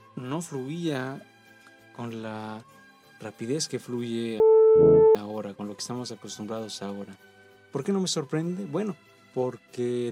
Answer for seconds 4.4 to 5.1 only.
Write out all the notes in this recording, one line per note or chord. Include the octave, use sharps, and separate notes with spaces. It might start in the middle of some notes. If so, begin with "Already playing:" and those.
Already playing: A4
E2 C#3 E3 G#3